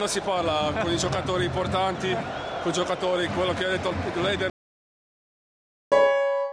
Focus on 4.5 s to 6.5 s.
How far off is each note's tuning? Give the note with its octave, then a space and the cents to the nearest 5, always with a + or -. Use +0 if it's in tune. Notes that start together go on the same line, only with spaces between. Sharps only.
C#5 +5 G#5 -35 B5 +0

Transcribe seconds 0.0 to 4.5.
non si parla con i giocatori importanti, con i giocatori, quello che ha detto Leider